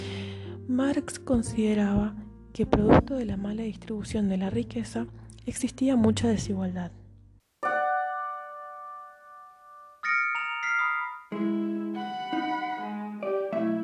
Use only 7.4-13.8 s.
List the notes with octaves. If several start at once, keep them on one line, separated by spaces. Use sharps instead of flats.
D5 F#5
D#6 F6 A6 A#6 C#7 D7
A#5 F7
F6 B6 C7
B5 D#6
G#3 E4
F#5 B5
D#4
G#3
G4 D5
B1 A3 E4 E5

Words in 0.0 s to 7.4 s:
Marx consideraba que producto de la mala distribución de la riqueza existía mucha desigualdad.